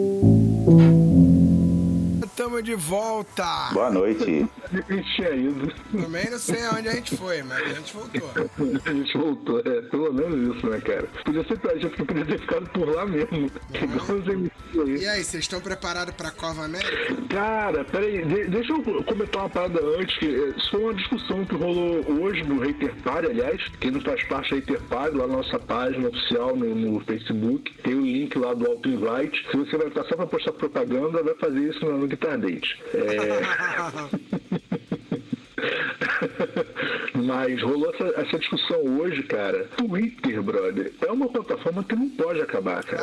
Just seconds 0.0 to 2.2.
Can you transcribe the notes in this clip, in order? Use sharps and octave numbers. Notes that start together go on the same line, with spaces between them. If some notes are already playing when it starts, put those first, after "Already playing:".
Already playing: G3
A1
E3
F1